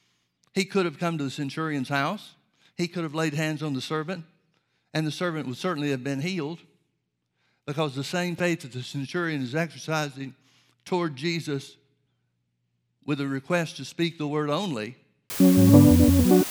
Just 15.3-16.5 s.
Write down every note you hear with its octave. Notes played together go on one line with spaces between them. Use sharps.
F#3 C#4
G#2
D3 B3 D4
F2
D4
F2 C#4
B3
F#3
D4 F#4